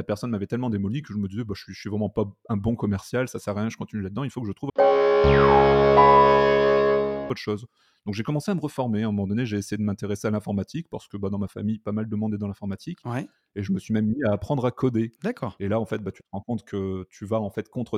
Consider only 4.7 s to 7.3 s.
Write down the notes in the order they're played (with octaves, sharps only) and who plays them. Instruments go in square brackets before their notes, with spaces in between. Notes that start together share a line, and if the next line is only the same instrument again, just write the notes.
[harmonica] G#3 C#4 [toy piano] C#5 G5
[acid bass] C#2
[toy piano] F5 G#5 B5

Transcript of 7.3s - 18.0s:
autre chose». Donc j'ai commencé à me reformer. À un moment donné, j'ai essayé de m'intéresser à l'informatique parce que, bah, dans ma famille, pas mal de monde est dans l'informatique ouais, et je me suis même mis à apprendre à coder d'accord. et là, en fait, bah, tu te rends compte que tu vas, en fait, contre